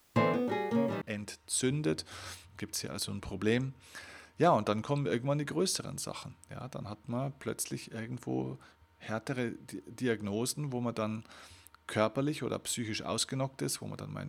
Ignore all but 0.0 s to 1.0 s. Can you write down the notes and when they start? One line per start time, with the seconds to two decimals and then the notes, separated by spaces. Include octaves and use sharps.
0.16 D3 E3 B3 C4 E4 C5
0.33 B3
0.48 G3 F#4 G#4
0.71 C#3 A#3
0.88 D#3 E3 G3